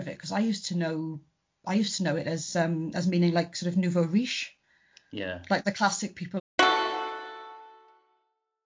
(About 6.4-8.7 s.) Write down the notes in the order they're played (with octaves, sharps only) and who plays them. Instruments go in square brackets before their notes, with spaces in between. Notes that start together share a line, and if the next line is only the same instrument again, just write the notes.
[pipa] F#4 A4